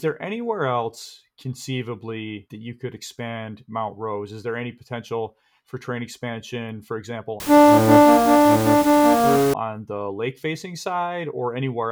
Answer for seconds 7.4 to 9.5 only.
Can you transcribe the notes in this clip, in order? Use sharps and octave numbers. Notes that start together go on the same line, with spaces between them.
D4
A2
D4
A#3
D4
A2
D4
D4
A#3
C#3